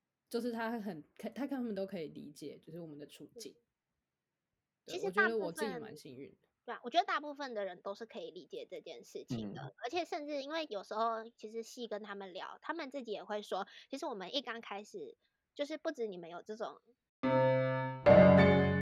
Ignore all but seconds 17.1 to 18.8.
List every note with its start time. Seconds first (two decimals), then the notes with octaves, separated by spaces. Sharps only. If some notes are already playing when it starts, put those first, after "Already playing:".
17.23 C3
18.06 C2 F#2 C#3 F#3 D5 D#5
18.37 G#3 A6 C#7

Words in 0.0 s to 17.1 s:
就是他很，他他们都可以理解，就是我们的处境。其实我觉得我自己蛮幸运的。对啊，我觉得大部分的人都是可以理解这件事情的，嗯、而且甚至因为有时候其实细跟他们聊，他们自己也会说，其实我们一刚开始就是不止你们有这种。